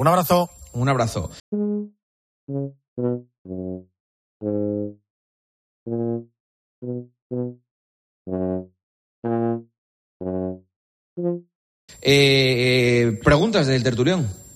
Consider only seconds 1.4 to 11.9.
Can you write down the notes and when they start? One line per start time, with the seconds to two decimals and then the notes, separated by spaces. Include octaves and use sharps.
1.52 G#3
2.49 C#3
2.97 B2
3.45 F#2
4.42 G#2
5.86 A#2
6.83 B2
7.31 B2
8.27 F#2
9.24 A#2
10.21 F#2
11.17 F3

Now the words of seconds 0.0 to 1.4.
Un abrazo. Un abrazo.